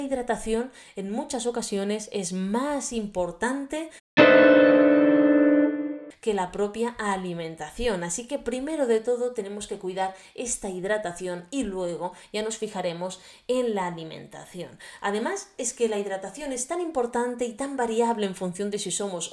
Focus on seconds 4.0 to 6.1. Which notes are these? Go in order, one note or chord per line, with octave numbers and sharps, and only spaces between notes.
D4 D#4 A4 B4 C5 E5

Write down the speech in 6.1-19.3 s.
que la propia alimentación, así que primero de todo tenemos que cuidar esta hidratación y luego ya nos fijaremos en la alimentación. Además es que la hidratación es tan importante y tan variable en función de si somos